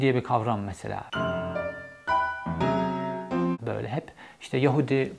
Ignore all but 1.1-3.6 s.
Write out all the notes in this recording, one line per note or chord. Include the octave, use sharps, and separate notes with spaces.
F1 F#2 C6 F6 F#7
D5
G5 B5 F#6
E2
C3 F#3 C#4 G#4 G#5 A#5
F3 C4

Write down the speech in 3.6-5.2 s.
böyle hep. İşte Yahudi